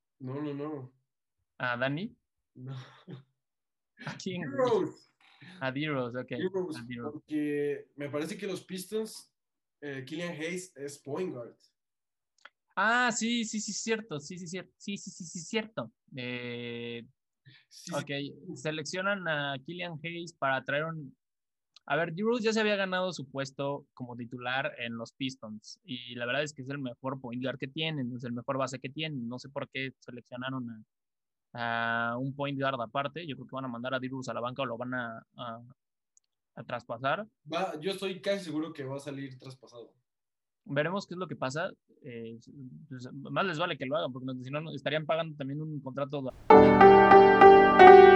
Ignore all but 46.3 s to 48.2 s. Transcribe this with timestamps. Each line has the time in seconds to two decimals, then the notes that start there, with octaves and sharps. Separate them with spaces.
46.50 E2 B2 G3 D4 A4
46.81 G4
47.11 G4
47.41 G4
47.79 F#4
47.87 G4